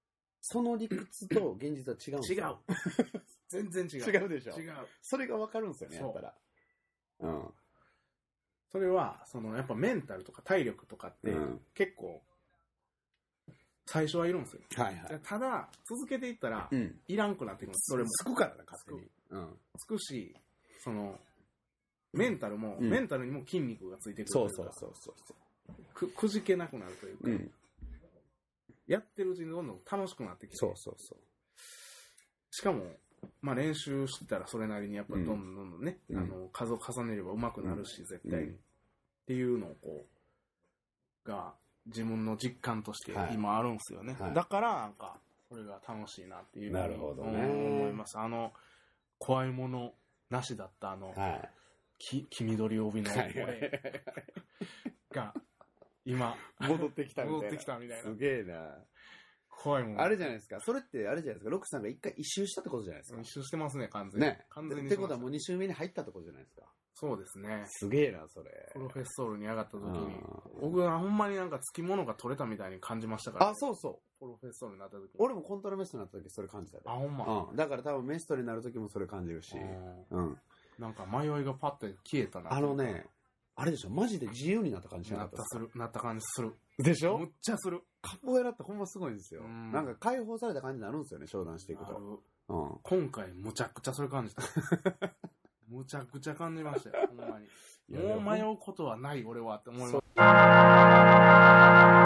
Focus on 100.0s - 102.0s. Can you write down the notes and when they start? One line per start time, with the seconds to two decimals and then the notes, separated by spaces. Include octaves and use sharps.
100.17 A#2 F3 G#3 F5
100.74 F5
101.29 F5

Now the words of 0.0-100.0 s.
その理屈と現実は違うんです違うよ。全然違う。違うでしょ違う。それがわかるんですよね、そうやったら。うん。それは、その、やっぱメンタルとか体力とかって、うん結構、最初はいるんですよ。はいはい。ただ、続けていったら、うん。いらんくなってくるんです。それも。つくからな、勝手に。うん。つくし、その、メンタルも、うんメンタルにも筋肉がついてくるとそいうそうそうそうそくくじけなくなるというか、う。うん。やってるうちにどんどん楽しくなってきて、そうそうそう。しかも、まあ練習したらそれなりにやっぱりどんどんどんどんね、うんあの、数を重ねれば上手くなるし、絶対に、うんっていうのをこう、が、自分の実感としてはい今あるんですよね。はいだから、なんか、それが楽しいなっていうなるほどねうん思います。あの、怖いものなしだったあの、はい。き黄緑帯のはい俺が、今、戻ってきたみたいな。戻ってきたみたいなすげえな。怖いもの。あれじゃないですか。それってあれじゃないですか。ロックさんが一回一周したってことじゃないですか。一周してますね、完全に。ね。完全にってことはもう二周目に入ったってことじゃないですか。たそうですね。すげえな、それ。プロフェッソールに上がった時にうん、僕はほんまになんかつきものが取れたみたいに感じましたから、あ、そうそう。プロフェッソールになった時に。俺もコントロメストになった時それ感じたであ、ほんま。うん。だから多分メストになる時もそれ感じるし。うんうん。なんか迷いがパッて消えたな。あのね、あれでしょ、マジで自由になった感じしななった？かったですする、なった感じする。でしむっちゃする。カポエラってほんますごいんですよ。うんなんか解放された感じになるんですよね、商談していくと。うん。今回むちゃくちゃそれ感じた。むちゃくちゃ感じましたよ、 ほんまに。もう迷うことはない、俺はって思いました。